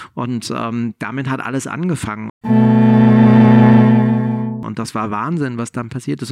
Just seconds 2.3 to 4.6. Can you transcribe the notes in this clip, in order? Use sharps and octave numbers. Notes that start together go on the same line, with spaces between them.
B2 A3